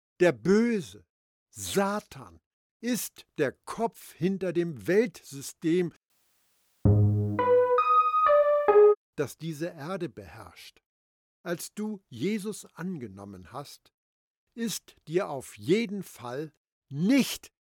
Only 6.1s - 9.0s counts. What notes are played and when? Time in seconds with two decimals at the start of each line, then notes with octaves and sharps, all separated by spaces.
6.85 G#2
7.39 B4
7.78 D#6
8.26 D5
8.68 G#4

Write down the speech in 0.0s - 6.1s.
Der Böse, Satan, ist der Kopf hinter dem Weltsystem,